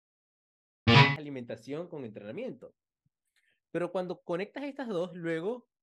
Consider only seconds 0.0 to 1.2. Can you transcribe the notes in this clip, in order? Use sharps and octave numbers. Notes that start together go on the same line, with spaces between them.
A#2
C#3